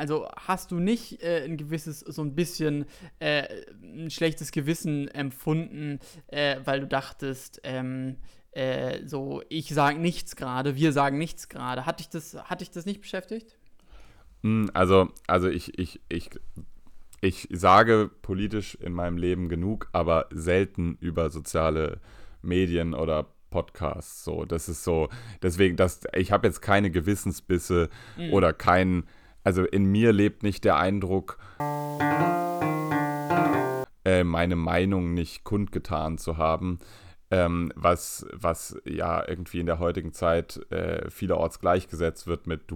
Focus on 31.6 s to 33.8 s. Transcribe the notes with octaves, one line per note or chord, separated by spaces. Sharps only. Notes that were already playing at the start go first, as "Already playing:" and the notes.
Already playing: D3
D3
D#3
F3
D#3
D3
F3
D#3
D3
C3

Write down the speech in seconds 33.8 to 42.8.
äh, meine Meinung nicht kundgetan zu haben. Ähm, was, was ja irgendwie in der heutigen Zeit äh, vielerorts gleichgesetzt wird mit, du